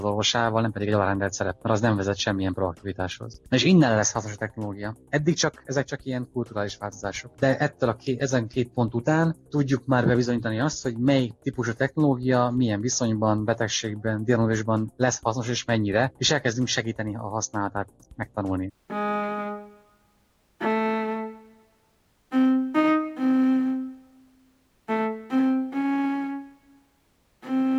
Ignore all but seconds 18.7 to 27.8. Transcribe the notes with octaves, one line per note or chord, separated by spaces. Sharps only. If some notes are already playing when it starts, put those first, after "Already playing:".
G#3
A3
C4
D#4
C4
A3
C4
C#4
C4